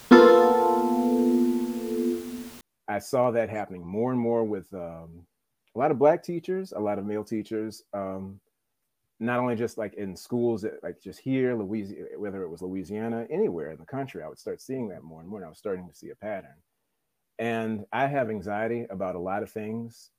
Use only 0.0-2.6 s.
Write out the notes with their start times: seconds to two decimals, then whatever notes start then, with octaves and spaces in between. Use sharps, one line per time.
0.11 A#3 B3 F4 A4